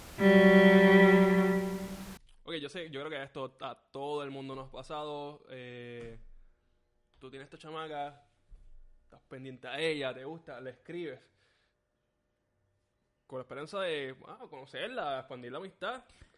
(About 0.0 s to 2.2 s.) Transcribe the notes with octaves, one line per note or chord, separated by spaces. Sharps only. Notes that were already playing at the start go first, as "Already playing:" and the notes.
F#3 G3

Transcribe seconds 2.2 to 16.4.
Ok, yo sé, yo creo que esto a todo el mundo nos ha pasado. Eh, tú tienes esta chamaca, estás pendiente a ella, te gusta, le escribes. Con la esperanza de ah, conocerla, expandir la amistad.